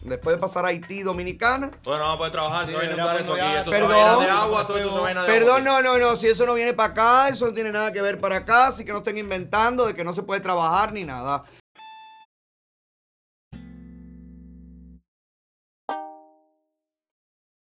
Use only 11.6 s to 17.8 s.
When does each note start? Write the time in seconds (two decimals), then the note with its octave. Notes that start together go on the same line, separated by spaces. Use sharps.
11.75 A5
13.52 C2 F3 A3 B3
15.89 D#4 G4